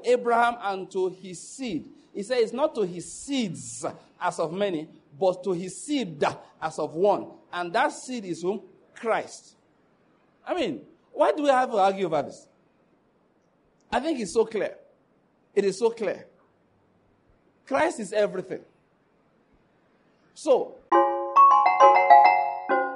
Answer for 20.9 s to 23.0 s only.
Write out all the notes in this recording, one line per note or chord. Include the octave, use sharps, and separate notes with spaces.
F4 G#4 C#5 G#5 C6
A#5 C#6
G#5 C6
F#5 A#5
F#4 A#4 C#5 G#5 C6
F#5 A#5
F5 G#5
F#5 A#5
C#4 F#4 C5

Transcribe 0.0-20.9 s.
Abraham and to his seed. He said it's not to his seeds as of many, but to his seed as of one. And that seed is whom? Christ. I mean, why do we have to argue about this? I think it's so clear. It is so clear. Christ is everything. So,